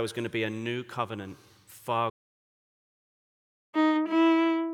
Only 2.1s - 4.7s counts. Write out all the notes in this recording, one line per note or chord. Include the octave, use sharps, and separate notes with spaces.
D#4
E4